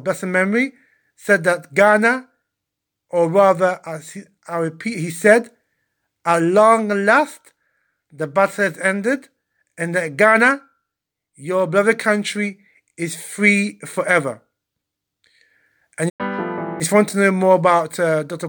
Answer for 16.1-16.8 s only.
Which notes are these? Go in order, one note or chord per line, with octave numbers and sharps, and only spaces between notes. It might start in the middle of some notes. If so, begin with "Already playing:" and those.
G3 B3
F3 A3
E3 G3